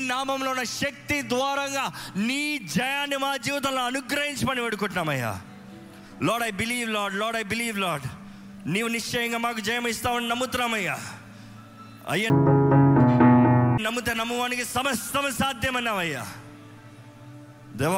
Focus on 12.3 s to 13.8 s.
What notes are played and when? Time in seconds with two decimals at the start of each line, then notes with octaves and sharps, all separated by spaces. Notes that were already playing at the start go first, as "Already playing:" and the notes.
Already playing: C#3 E3
12.47 C#3
12.71 C#3
12.96 B2
13.20 B2
13.45 B2